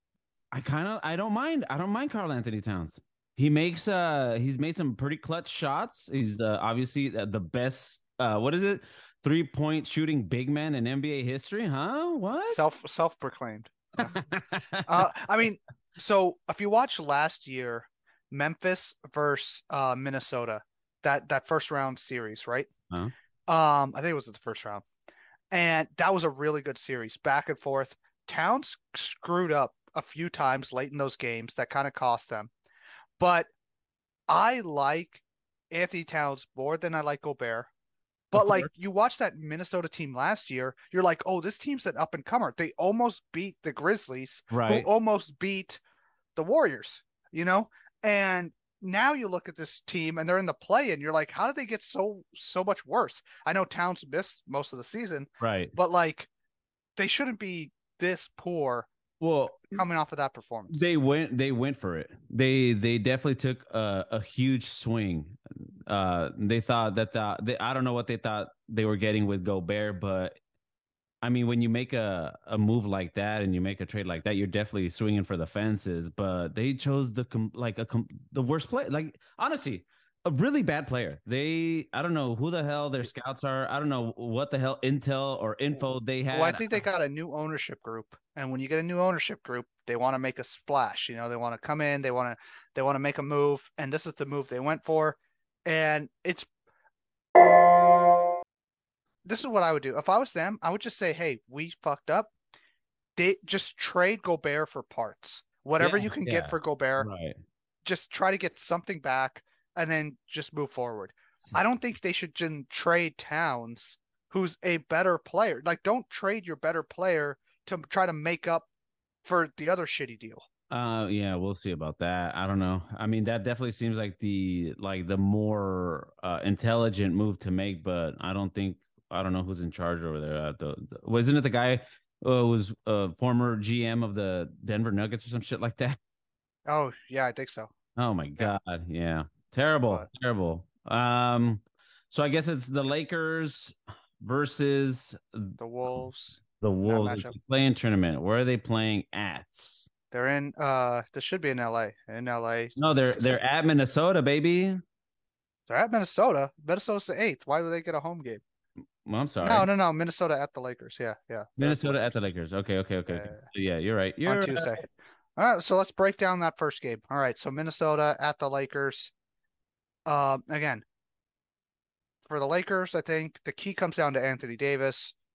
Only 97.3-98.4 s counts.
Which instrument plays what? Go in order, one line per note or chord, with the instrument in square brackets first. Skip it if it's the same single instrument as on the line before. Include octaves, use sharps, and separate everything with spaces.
[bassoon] F3 [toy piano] F#4 D#5 F5